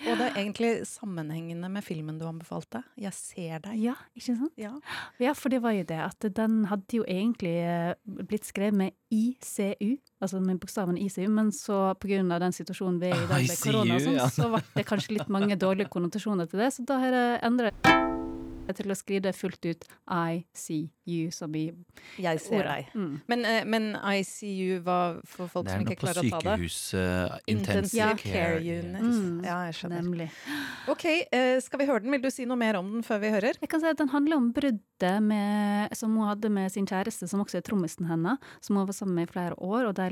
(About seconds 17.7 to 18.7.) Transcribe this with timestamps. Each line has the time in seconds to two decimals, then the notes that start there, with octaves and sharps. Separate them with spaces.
17.84 C4 E4 A4